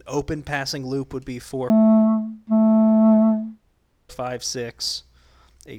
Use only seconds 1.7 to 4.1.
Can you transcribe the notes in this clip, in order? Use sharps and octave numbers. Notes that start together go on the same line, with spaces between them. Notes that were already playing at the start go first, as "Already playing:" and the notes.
Already playing: A3
A3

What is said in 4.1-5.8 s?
five six. A